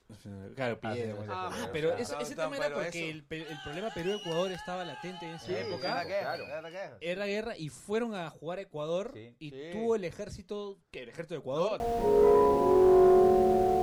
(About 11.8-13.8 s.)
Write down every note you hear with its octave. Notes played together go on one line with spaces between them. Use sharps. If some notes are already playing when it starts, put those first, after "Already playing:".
Already playing: A#3
C#3 F3 G#3 A#4
B4
B2 F#3 A#3 G#4
F4
G#2 D#3 F#3 A3
A2 F#3 A3 F4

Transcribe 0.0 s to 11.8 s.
¿no? Claro, Ah, de Ah, febrero, Pero claro. ese, ese No, tema era porque el, el problema Perú-Ecuador estaba latente en esa Sí, época. era guerra, claro. era guerra. Era guerra y fueron a jugar a Ecuador Sí. y Sí. tuvo el ejército, que el ejército de No, Ecuador.